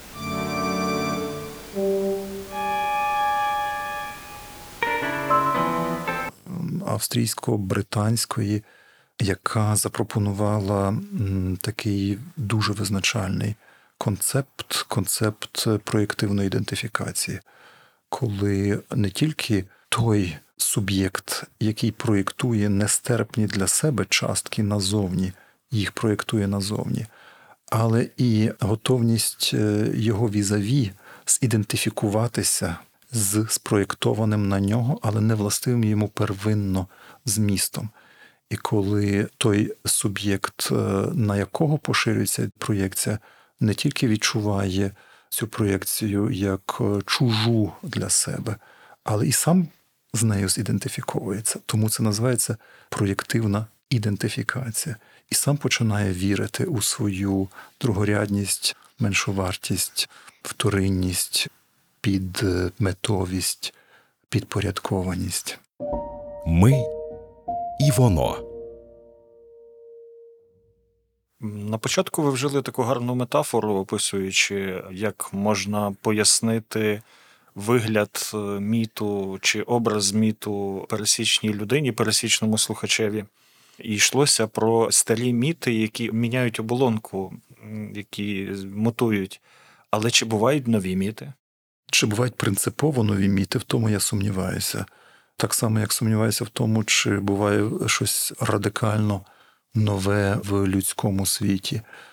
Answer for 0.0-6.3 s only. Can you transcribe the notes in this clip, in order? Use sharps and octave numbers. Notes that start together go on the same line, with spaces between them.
F#2 D3 A3 D6
G3
D5 G#5
D4 A#4
C#3 D4 E4
D5 C6 E6
E3 F3 B3
C4 A4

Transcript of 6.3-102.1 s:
австрійсько-британської, яка запропонувала такий дуже визначальний концепт, концепт проєктивної ідентифікації, коли не тільки той суб'єкт, який проєктує нестерпні для себе частки назовні, їх проєктує назовні але і готовність е, його візаві зідентифікуватися з спроєктованим на нього, але не властивим йому первинно змістом. І коли той суб'єкт, е, на якого поширюється проєкція, не тільки відчуває цю проєкцію як е, чужу для себе, але і сам з нею зідентифіковується. Тому це називається проєктивна ідентифікація і сам починає вірити у свою другорядність, меншовартість, вторинність, підметовість, підпорядкованість. Ми і воно. На початку ви вжили таку гарну метафору, описуючи, як можна пояснити вигляд е, міту чи образ міту пересічній людині, пересічному слухачеві. І йшлося про старі міти, які міняють оболонку, які мутують. Але чи бувають нові міти? Чи бувають принципово нові міти, в тому я сумніваюся. Так само, як сумніваюся в тому, чи буває щось радикально нове в людському світі.